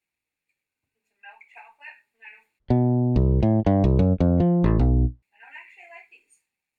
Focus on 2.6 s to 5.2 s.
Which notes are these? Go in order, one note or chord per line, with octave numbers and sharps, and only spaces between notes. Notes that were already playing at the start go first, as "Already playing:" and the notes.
B2
C2
A2
G2
C2
F#2
F2
F3
A1
B1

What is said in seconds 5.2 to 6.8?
I don't actually like these.